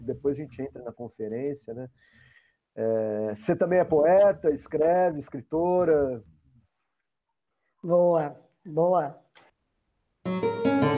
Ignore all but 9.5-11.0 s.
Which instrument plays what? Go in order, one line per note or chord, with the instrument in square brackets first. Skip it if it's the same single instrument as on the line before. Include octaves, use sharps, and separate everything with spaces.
[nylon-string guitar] F#3
A#4
C#4
D3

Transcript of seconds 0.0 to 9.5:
e depois a gente entra na conferência. Né? É, você também é poeta, escreve, escritora? Boa, boa.